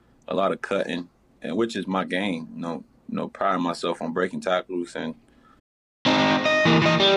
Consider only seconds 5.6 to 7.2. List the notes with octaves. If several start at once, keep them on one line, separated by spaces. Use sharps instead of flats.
C4 D#4
D#5
E3 A#3
E3 D#5
G3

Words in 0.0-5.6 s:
A lot of cutting, and which is my game. You know, you know, priding myself on breaking tackles and